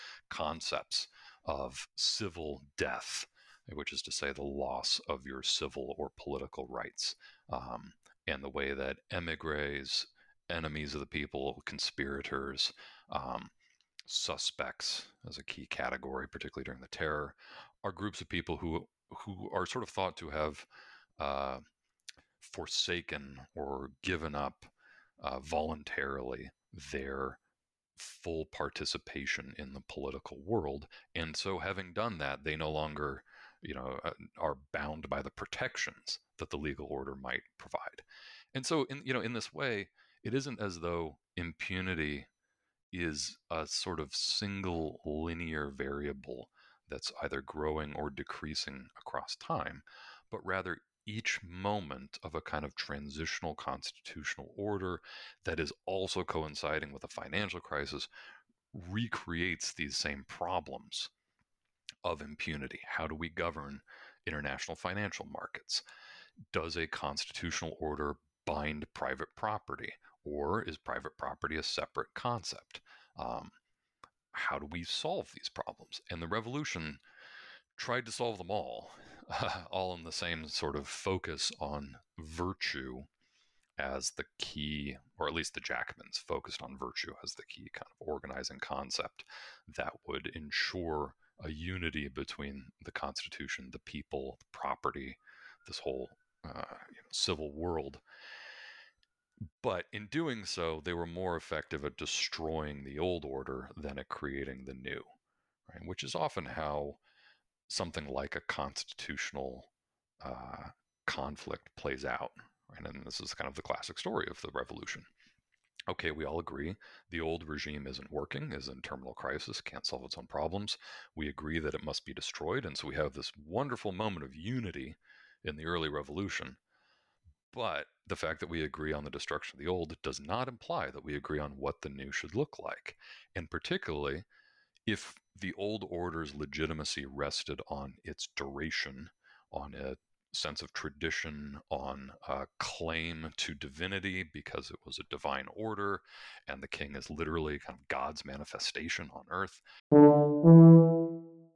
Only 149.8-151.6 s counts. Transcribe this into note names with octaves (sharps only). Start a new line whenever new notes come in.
D3
E3